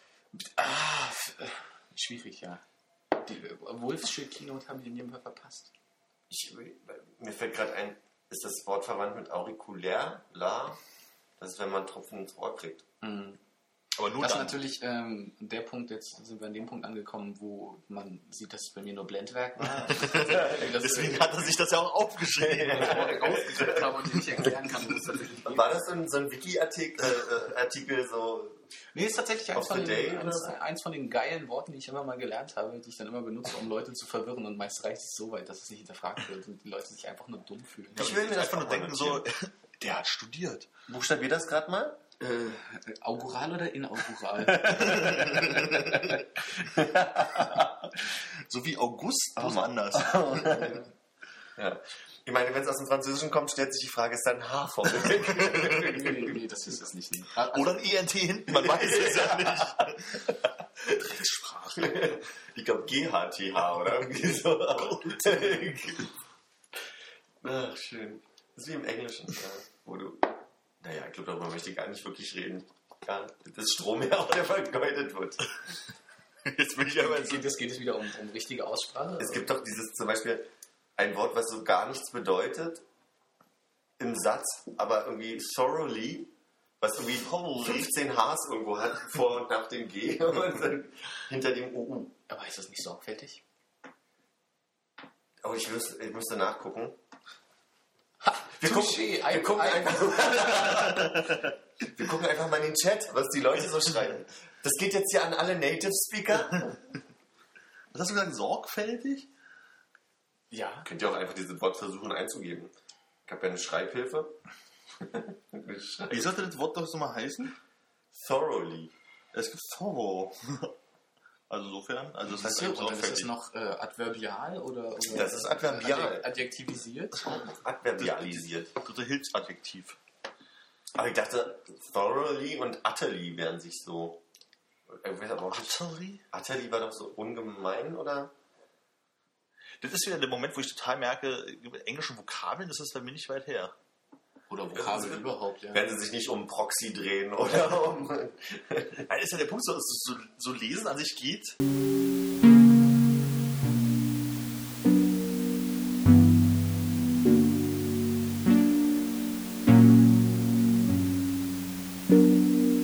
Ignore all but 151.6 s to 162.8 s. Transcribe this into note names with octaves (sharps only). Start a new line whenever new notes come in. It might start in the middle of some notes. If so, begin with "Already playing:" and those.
Already playing: C#3 F#3 C#4 G4
C#3 E3 A#3
B2 A#3 D4
F#3 B3 D4 A#4
G2 E3 B3
G2 D3 A#3 D4 F#4
F#3 A#3 D4
A#2 F#3 A#3 C#4
G2 F#3 C#4
F#3 B3 D4 A#4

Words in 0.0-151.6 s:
Ah, äh, schwierig, ja. Die äh, Wolfsche Keynote haben die in jedem Fall verpasst. Ich, mir fällt gerade ein, ist das Wort verwandt mit aurikulär? La? Das ist, wenn man Tropfen ins Ohr kriegt. Mhm. Aber nur Das ist dann. natürlich ähm, der Punkt, jetzt sind wir an dem Punkt angekommen, wo man sieht, dass es bei mir nur Blendwerk war. das Deswegen hat er sich das ja auch aufgeschrieben. rausgedrückt habe und nicht erklären kann, geht. War das so ein, so ein Wiki-Artikel, äh, so, Nee, ist tatsächlich eins von, den, eins, eins von den geilen Worten, die ich immer mal gelernt habe, die ich dann immer benutze, um Leute zu verwirren. Und meist reicht es so weit, dass es nicht hinterfragt wird und die Leute sich einfach nur dumm fühlen. Ich will mir einfach nur denken, so, der hat studiert. buchstabier das gerade mal? Äh, augural oder inaugural? So wie August, bloß anders. Ja. Ich meine, wenn es aus dem Französischen kommt, stellt sich die Frage, ist da ein H vorne? nee, nee, das ist es nicht. Also, Oder ein ENT hinten, man weiß es ja nicht. Dreckssprache. ich glaube GHTH oder irgendwie so. Ach, schön. Das ist wie im Englischen, ja, wo du. Naja, ich glaube, darüber möchte ich gar nicht wirklich reden. Ja, das Strom ja auch, der vergeudet wird. Jetzt bin ich aber geht, es, geht es wieder um, um richtige Aussprache? Es gibt doch dieses zum Beispiel ein Wort, was so gar nichts bedeutet im Satz, aber irgendwie thoroughly, was irgendwie 15 Hs irgendwo hat, vor und nach dem G und dann hinter dem UU. Aber ist das nicht sorgfältig? Aber ich, wüsste, ich müsste nachgucken. Ha, Wir touché, gucken, wir, gucken ein- einfach, wir gucken einfach mal in den Chat, was die Leute so schreiben. Das geht jetzt hier an alle Native Speaker. Was hast du gesagt? Sorgfältig? Ja. Könnt ihr auch einfach dieses Wort versuchen einzugeben. Ich habe ja eine Schreibhilfe. Eine Schreib- Wie sollte das Wort doch so mal heißen? Thoroughly. Es gibt thorough. Also insofern, also das heißt So, eigentlich und dann ist das noch äh, adverbial oder, oder Das ist adverbial. adjek- adjektivisiert? Adverbialisiert. Dritte Hilfsadjektiv. Aber ich dachte, thoroughly und utterly wären sich so. Ich weiß aber auch nicht. Utterly? Utterly war doch so ungemein, oder? Das ist wieder der Moment, wo ich total merke, englische Vokabeln, das ist bei mir nicht weit her. Oder Vokabeln überhaupt, ja. Wenn sie sich nicht um Proxy drehen oder um. Weil ist ja der Punkt, so, so, so lesen an sich geht.